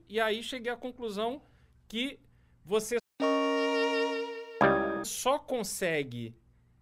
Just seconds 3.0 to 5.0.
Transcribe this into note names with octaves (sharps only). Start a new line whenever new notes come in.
C#4 A#4 D#5 C#6
C#2 G3 E4 D#6 G#6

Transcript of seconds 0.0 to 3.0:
e aí cheguei à conclusão que você